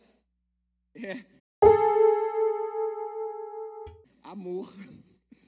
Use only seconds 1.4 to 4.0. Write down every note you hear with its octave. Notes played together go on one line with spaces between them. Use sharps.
G#4 A4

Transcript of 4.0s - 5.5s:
amor.